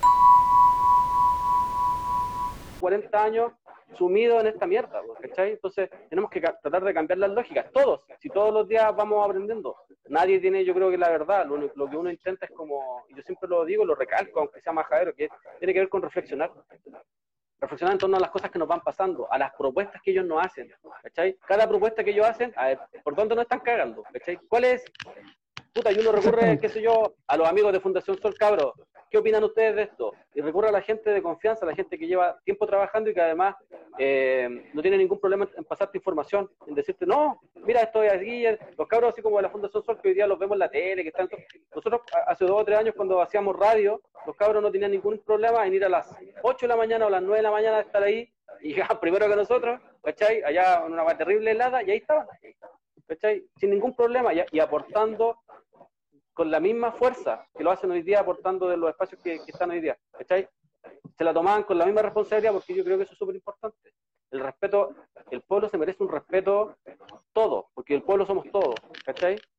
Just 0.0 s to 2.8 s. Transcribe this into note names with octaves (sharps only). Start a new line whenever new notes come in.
B5 C#6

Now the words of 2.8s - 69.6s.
40 años sumidos en esta mierda, ¿cachai? Entonces tenemos que tratar de cambiar las lógicas, todos, si todos los días vamos aprendiendo, nadie tiene, yo creo que la verdad, lo, que uno intenta es como, y yo siempre lo digo, lo recalco, aunque sea majadero, que tiene que ver con reflexionar, reflexionar en torno a las cosas que nos van pasando, a las propuestas que ellos nos hacen, ¿cachai? Cada propuesta que ellos hacen, a ver, ¿por dónde nos están cagando? ¿cachai? ¿Cuál es puta, y uno recurre, qué sé yo, a los amigos de Fundación Sol Cabro, ¿qué opinan ustedes de esto? Y recurre a la gente de confianza, a la gente que lleva tiempo trabajando y que además eh, no tiene ningún problema en pasarte información, en decirte, no, mira, esto es aquí, los cabros así como de la Fundación Sol, que hoy día los vemos en la tele, que están... Nosotros hace dos o tres años cuando hacíamos radio, los cabros no tenían ningún problema en ir a las 8 de la mañana o las 9 de la mañana a estar ahí, y ya, primero que nosotros, ¿cachai? Allá en una terrible helada, y ahí estaban. ¿cachai? Sin ningún problema y, aportando con la misma fuerza que lo hacen hoy día, aportando de los espacios que, están hoy día, ¿cachai? Se la tomaban con la misma responsabilidad porque yo creo que eso es súper importante. El respeto, el pueblo se merece un respeto todo, porque el pueblo somos todos, ¿cachai?